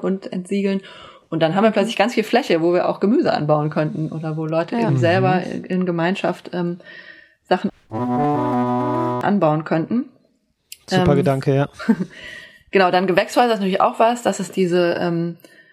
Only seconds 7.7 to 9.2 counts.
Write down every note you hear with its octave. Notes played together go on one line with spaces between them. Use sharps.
A2
B2 B3
B2
D3
D4
B2
B3
B3
D4
E4